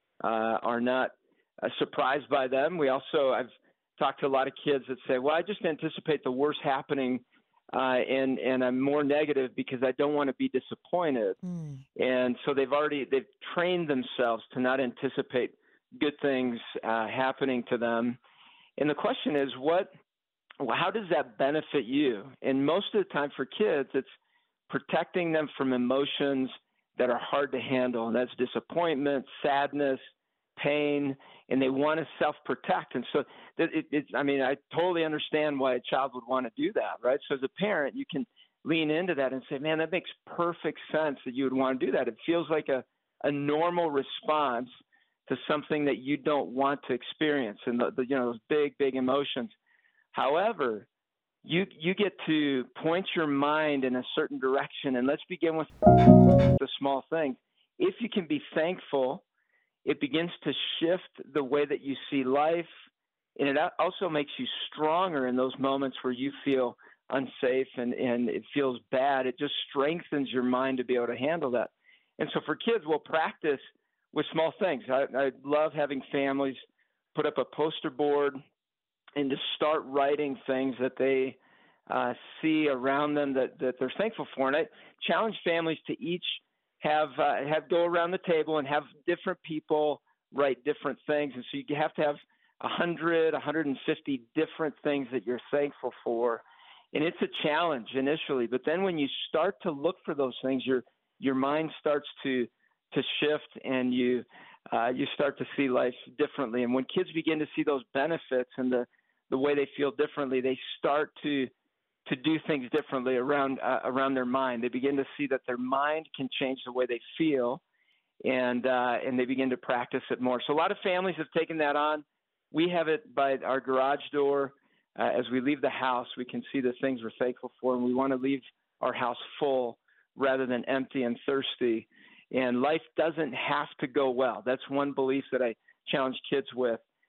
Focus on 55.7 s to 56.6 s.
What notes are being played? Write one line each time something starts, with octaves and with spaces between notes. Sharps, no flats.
D#5
B1 F5
B2 F#3 D#5
F1 C#5